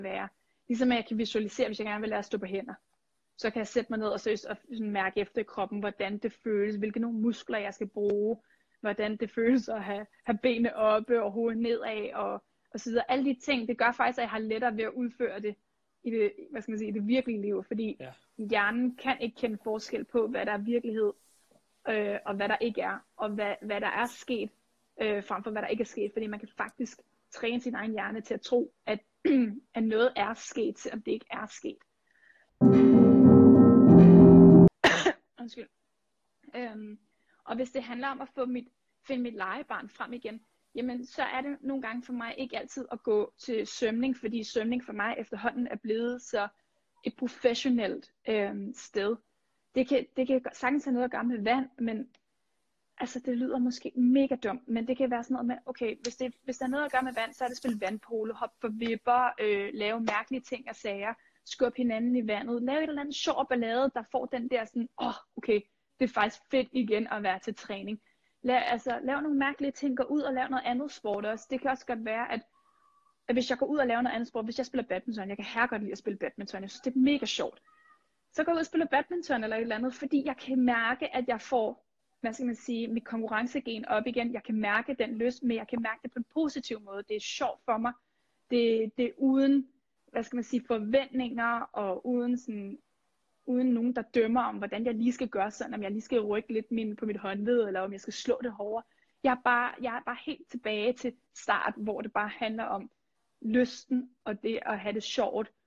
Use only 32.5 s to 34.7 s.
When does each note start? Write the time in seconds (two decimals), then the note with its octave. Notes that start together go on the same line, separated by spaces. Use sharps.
32.61 A#2 G3 C4
32.92 A#2 G3 C4
33.23 A#2 G3 C4
33.54 A#2 G3 C4
33.86 A2 F3 C4 D#4 G4
34.17 A2 F3 C4 D#4 G4
34.49 A2 F3 C4 D#4 G4